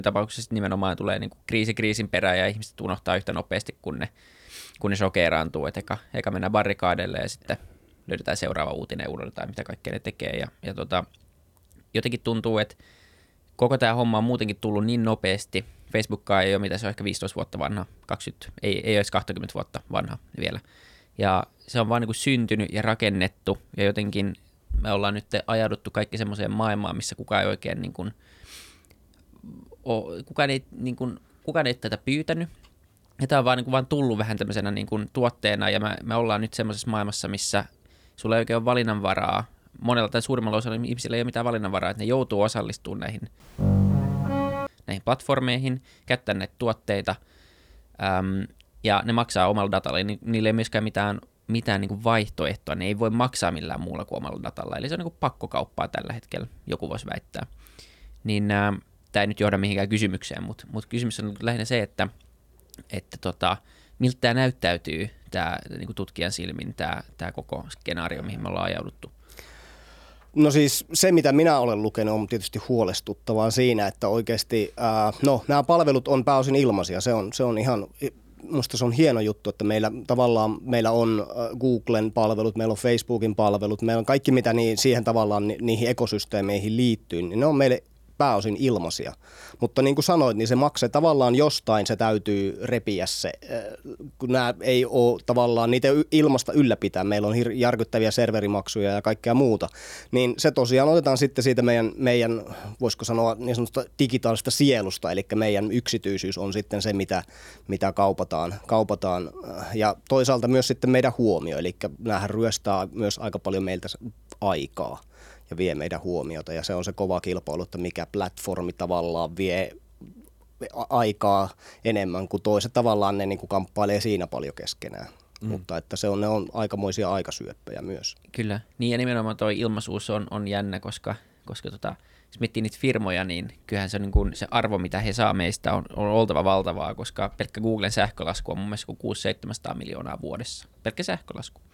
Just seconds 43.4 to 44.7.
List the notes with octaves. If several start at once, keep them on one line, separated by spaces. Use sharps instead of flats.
G1
C#3
C#4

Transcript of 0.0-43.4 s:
tapauksessa nimenomaan tulee niin kuin kriisi kriisin perään ja ihmiset unohtaa yhtä nopeasti, kun ne, kun ne shokeraantuu, että eka, eka mennään barrikaadelle ja sitten löydetään seuraava uutinen uudelleen tai mitä kaikkea ne tekee. Ja, ja tota, jotenkin tuntuu, että koko tämä homma on muutenkin tullut niin nopeasti. Facebookkaa ei ole, mitä se on ehkä 15 vuotta vanha, 20, ei, ei edes 20 vuotta vanha vielä. Ja se on vaan niin kuin syntynyt ja rakennettu ja jotenkin me ollaan nyt ajauduttu kaikki semmoiseen maailmaan, missä kukaan ei oikein niin kuin, ole, kukaan, ei, niin kuin, kukaan ei tätä pyytänyt. Ja tämä on vaan, niin kuin, vaan tullut vähän tämmöisenä niin kuin, tuotteena ja me, me ollaan nyt semmoisessa maailmassa, missä sulla ei oikein ole valinnanvaraa. Monella tai suurimmalla osalla ihmisillä ei ole mitään valinnanvaraa, että ne joutuu osallistumaan näihin,